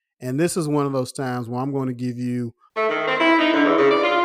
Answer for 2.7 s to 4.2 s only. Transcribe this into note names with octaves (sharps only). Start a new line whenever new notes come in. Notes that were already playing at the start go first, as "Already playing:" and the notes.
A3
D#3
C4
E4
D#4
D3
E2
C#3
D5
F4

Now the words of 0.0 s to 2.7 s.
And this is one of those times where I'm going to give you